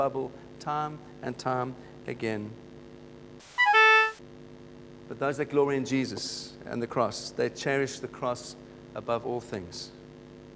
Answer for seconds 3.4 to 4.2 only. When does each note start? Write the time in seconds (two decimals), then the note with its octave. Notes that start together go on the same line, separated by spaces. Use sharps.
3.59 B5
3.66 G#5
3.74 A4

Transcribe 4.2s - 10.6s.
But those that glory in Jesus and the cross, they cherish the cross above all things.